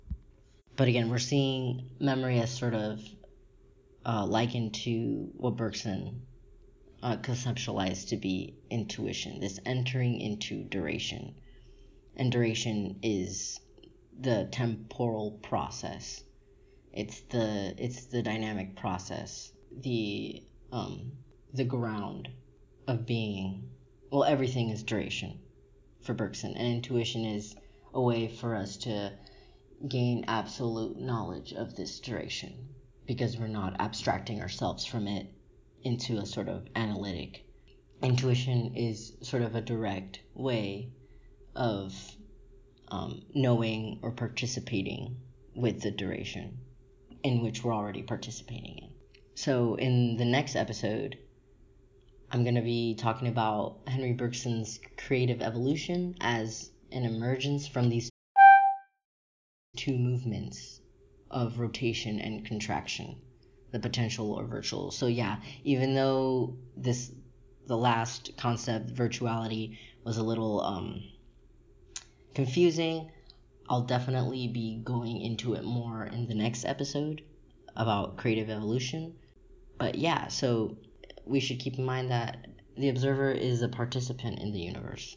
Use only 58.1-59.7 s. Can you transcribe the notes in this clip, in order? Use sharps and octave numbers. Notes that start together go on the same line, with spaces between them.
G5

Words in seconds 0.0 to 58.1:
But again, we're seeing memory as sort of uh, likened to what Bergson uh, conceptualized to be intuition, this entering into duration. And duration is the temporal process. It's the it's the dynamic process, the um, the ground of being. Well, everything is duration for Bergson, and intuition is a way for us to gain absolute knowledge of this duration because we're not abstracting ourselves from it into a sort of analytic. Intuition is sort of a direct way of um, knowing or participating with the duration in which we're already participating in. So, in the next episode, I'm going to be talking about Henri Bergson's creative evolution as an emergence from these